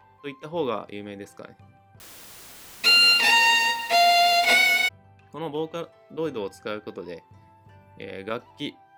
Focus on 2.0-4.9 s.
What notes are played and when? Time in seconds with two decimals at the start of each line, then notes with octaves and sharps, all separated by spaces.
2.84 F6
3.21 A#5
3.90 F5
4.46 F#5